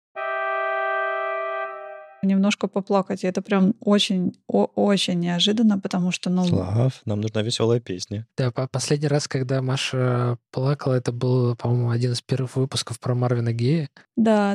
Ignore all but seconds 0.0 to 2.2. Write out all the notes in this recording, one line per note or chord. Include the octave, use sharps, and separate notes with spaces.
G4 D#5 E5 G5